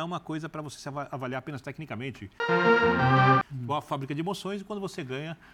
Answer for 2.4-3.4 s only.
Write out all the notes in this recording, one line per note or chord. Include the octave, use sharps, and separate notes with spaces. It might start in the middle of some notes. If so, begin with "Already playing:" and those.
Already playing: A#4
F3
A#3
F2
C3 G4
G3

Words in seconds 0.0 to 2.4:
é uma coisa para você se ava- avaliar apenas tecnicamente.